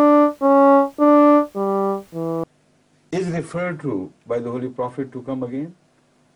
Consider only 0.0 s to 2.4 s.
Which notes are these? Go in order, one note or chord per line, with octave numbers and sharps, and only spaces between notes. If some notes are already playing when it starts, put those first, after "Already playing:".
Already playing: D4
C#4
D4
G3
E3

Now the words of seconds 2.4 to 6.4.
is referred to by the Holy Prophet to come again?